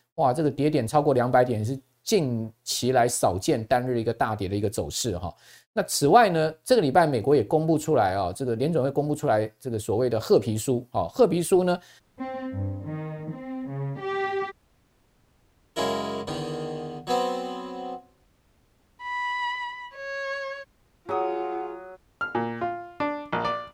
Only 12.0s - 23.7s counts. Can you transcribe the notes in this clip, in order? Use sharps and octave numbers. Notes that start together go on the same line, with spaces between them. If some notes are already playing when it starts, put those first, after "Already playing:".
C4
G2
D#3
C4
C#3
G4
F#2 C#3 G#3 C#4 E4 A#4
E2 D3 D#3
F#3 B3 C4
B5
C#5
F#3 F4 G#4 F#5 D#6
F6
A#2
F4
D4
A#1
D5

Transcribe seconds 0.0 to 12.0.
哇，这个跌点超过两百点是近期来少见单日一个大跌的一个走势哈。那此外呢，这个礼拜美国也公布出来啊，这个联准会公布出来这个所谓的褐皮书啊，褐皮书呢。